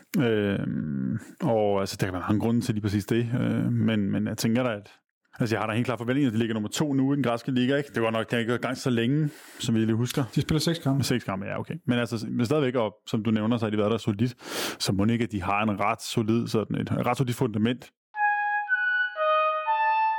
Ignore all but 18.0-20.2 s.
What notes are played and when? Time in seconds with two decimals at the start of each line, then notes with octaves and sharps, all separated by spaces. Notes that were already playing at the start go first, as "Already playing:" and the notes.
18.16 G#5
18.70 F#6
19.17 D#5
19.68 A5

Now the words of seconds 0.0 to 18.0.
Øh, og altså, der kan være mange grunde til lige præcis det, øh, men, men jeg tænker da, at Altså, jeg har da helt klart forventning, at de ligger nummer to nu i den græske liga, ikke? Det var nok, det ikke gang så længe, som vi lige husker. De spiller seks kampe. Seks kampe, ja, okay. Men altså, men stadigvæk, og som du nævner, så har de været der solidt. Så må ikke, at de har en ret solid, sådan et, et ret solidt fundament,